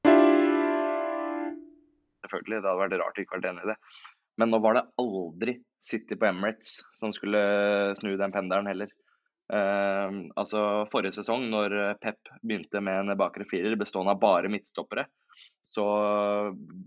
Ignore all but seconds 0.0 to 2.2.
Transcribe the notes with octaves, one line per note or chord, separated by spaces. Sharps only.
D4 E4 F4 G4 E5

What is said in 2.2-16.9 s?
Selvfølgelig. Det hadde vært rart å ikke vært enig i det. Men nå var det aldri City på Emirates som skulle snu den pendelen heller. Uh, altså Forrige sesong, når Pep begynte med en bakre firer bestående av bare midtstoppere, så